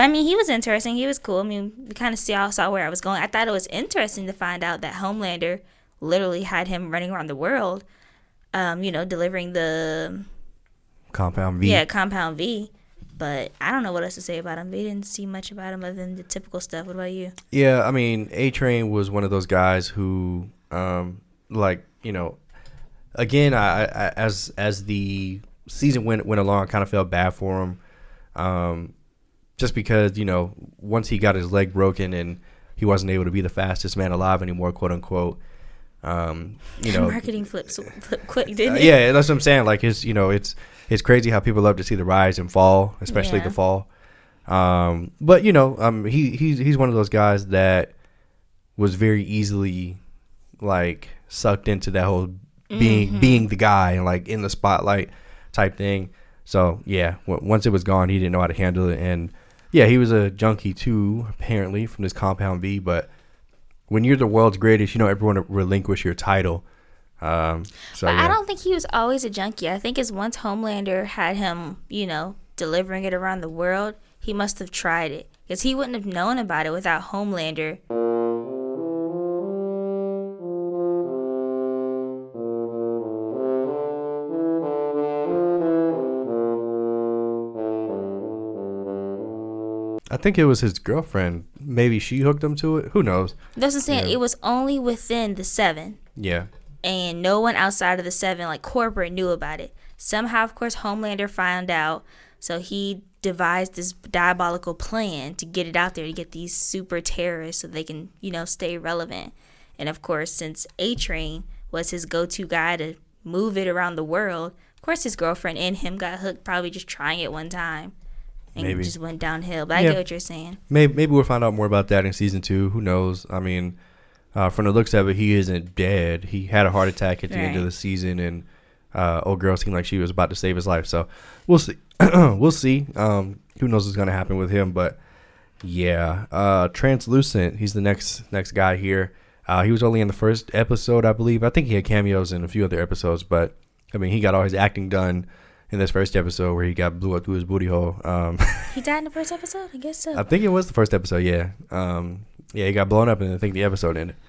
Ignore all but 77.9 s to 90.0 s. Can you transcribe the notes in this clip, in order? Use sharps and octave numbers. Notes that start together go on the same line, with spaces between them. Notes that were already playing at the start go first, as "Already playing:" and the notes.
Already playing: A#2
C3
E3
F3
G3
F3
F3
C3
A#2
A#2
A2
C3
D3
E3
D3
D3
F3
E3
C3
A#2
A#2
A2
G2
A2
G2
G2
A2